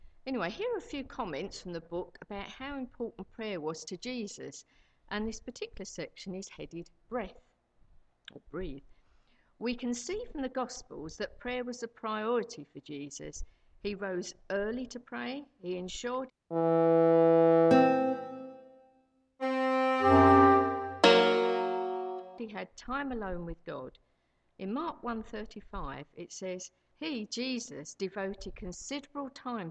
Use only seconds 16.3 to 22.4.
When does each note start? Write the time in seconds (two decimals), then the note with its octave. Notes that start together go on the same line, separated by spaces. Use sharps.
16.52 E3
17.71 C4
19.41 C4
20.02 F#2 G4
21.04 F#3 A#3